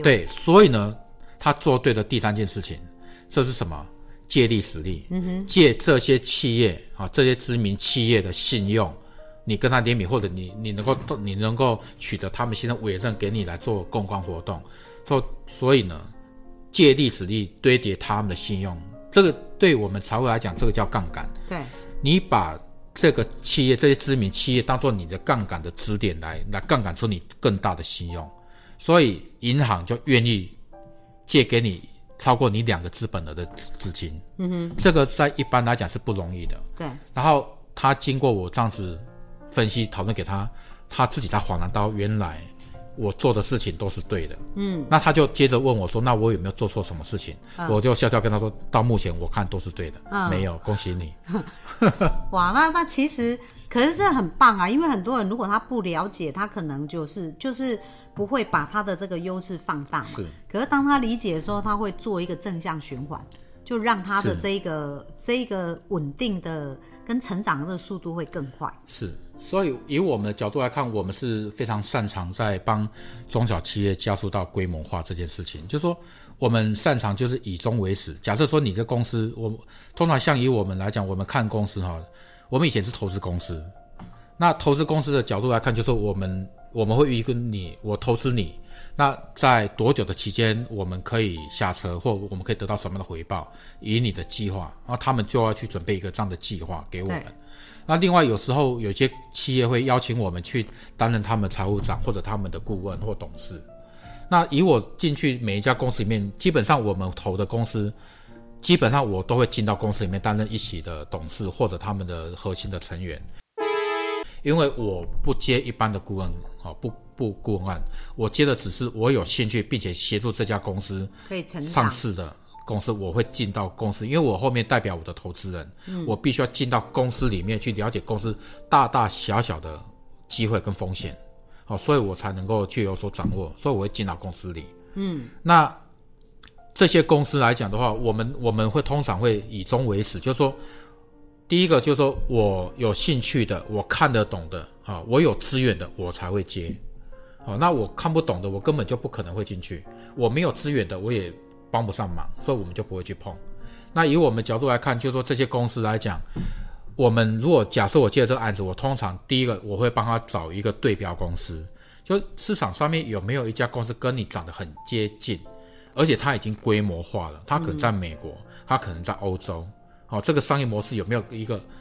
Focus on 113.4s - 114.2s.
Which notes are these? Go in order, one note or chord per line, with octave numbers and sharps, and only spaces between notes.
E4 G#4 A4